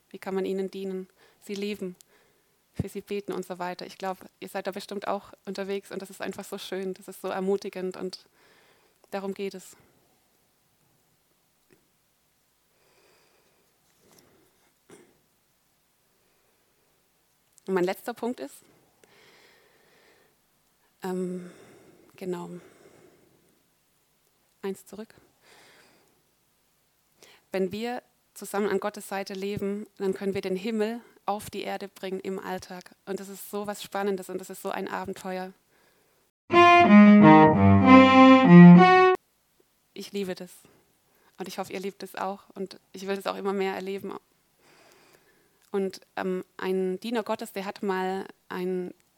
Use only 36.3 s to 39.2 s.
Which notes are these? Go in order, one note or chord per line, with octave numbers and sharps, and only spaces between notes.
F4
G#3
D#3
G2
C4
F3
F#4